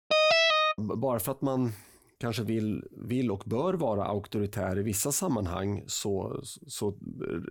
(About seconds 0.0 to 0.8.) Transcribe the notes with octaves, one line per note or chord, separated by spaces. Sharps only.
D#5
E5
D#5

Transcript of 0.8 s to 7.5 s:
bara för att man kanske vill, vill och bör vara auktoritär i vissa sammanhang så, så